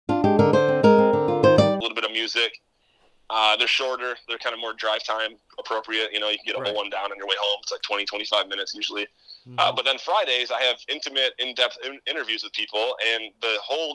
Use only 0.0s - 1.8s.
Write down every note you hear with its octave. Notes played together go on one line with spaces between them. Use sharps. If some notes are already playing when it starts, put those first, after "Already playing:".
D4 F4
G#3 G4
D3 A#4
D3 C5
C4
G#3 A#4
C4
D3
F4
D#3 C5
G3 D5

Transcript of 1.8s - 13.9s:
little bit of music. Uh, they're shorter. They're kind of more drive time appropriate. You know, you can get a Right. whole one down on your way home. It's like 20, 25 minutes usually. Mhm. Uh, but then Fridays, I have intimate, in-depth in- interviews with people, and the whole